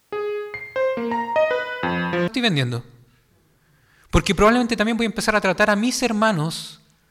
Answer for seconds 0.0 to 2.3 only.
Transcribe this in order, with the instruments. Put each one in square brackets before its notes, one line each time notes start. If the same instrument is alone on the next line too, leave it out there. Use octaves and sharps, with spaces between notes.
[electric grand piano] G#4
C7
C5
A#3
A#5
D#5
B4
F2
F3